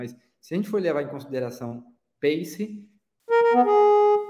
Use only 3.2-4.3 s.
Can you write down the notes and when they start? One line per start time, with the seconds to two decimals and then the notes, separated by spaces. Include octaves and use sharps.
3.31 A#4
3.42 A#4
3.53 B3
3.65 G#4